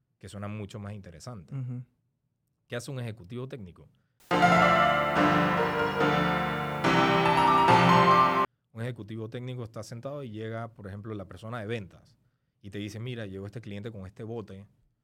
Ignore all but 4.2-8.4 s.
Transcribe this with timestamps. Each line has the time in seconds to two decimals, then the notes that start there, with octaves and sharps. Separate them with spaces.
4.31 D2 D3 F3
4.42 F5
4.52 E5
4.62 D5
5.16 G1 G2 D3 F3
5.57 A#4
5.79 A#4
6.00 D2 D3 F3
6.84 C2 C3 E3
7.25 A5
7.37 A#5
7.47 D6
7.58 A#5
7.68 C2 C3 F3 A5
7.89 C6
8.11 D6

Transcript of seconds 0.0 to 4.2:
que suena mucho más interesante. Ujú. ¿Qué hace un ejecutivo técnico?